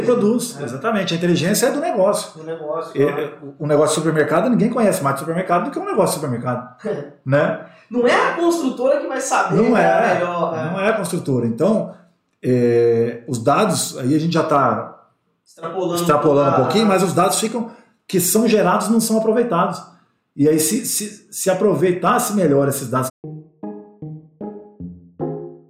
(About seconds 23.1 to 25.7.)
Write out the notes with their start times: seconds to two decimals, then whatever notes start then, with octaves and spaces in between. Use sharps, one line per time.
23.24 D#3
23.63 G#3 D#4 G#4
24.02 D#3
24.41 G#3 D#4 G#4
24.80 F2
25.19 D#3 C4 F4 G#4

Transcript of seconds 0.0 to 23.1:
produz, né? exatamente. A inteligência é do negócio. Do negócio. Claro. O negócio de supermercado, ninguém conhece mais de supermercado do que um negócio de supermercado. né? Não é a construtora que vai saber não é, é melhor. É. Não é a construtora. Então, é, os dados, aí a gente já está extrapolando, extrapolando um pouquinho, mas os dados ficam que são gerados não são aproveitados. E aí, se, se, se aproveitasse melhor esses dados